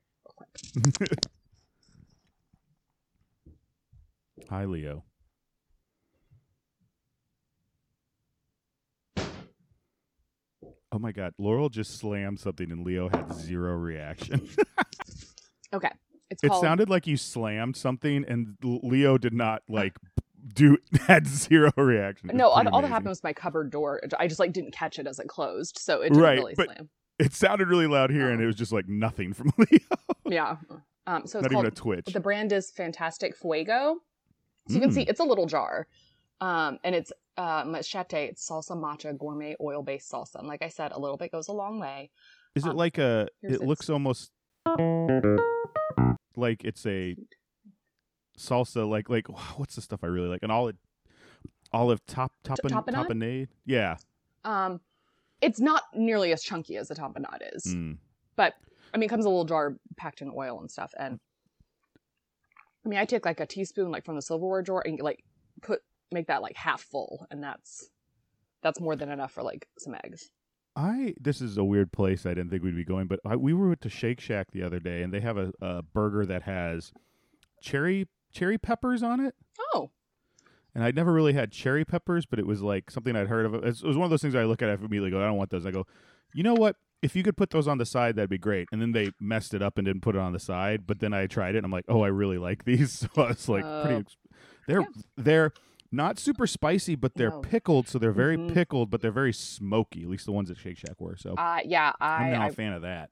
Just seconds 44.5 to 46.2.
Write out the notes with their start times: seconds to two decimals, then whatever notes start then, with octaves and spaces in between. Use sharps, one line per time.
44.66 E4
44.78 E3
45.09 C3
45.24 G#2
45.38 A#4
45.76 D#5
45.98 B1